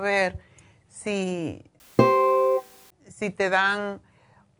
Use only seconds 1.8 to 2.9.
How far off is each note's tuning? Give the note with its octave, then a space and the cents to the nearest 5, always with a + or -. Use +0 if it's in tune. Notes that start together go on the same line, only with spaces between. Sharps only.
G4 -20 C5 +0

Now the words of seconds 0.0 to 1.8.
ver si,